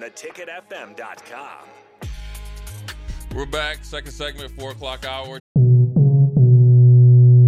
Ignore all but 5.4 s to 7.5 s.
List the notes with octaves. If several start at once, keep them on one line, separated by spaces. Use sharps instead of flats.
B2
C#3
B2